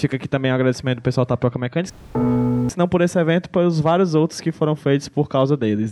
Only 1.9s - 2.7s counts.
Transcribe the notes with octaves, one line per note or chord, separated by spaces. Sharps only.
B2 A4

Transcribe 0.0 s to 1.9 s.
fica aqui também o agradecimento do pessoal do Tapioca Mecânica,